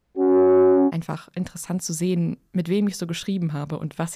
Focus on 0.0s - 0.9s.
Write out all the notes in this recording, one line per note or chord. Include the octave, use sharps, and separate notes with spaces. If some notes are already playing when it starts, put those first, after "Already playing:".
C#4 F#4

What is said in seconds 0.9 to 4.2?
einfach interessant zu sehen, mit wem ich so geschrieben habe und was